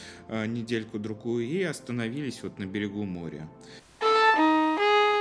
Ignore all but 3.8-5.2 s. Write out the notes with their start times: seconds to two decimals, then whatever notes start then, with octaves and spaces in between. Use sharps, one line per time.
4.02 A4 A5
4.36 D#4
4.79 G#4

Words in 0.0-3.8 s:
э, недельку-другую и остановились вот на берегу моря.